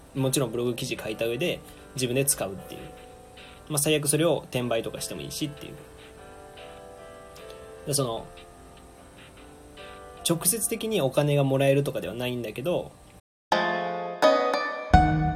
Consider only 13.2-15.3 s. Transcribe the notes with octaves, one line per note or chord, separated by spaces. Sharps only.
F3 G#3 A3
B3 C#4 D#5
D5
D#3 F#5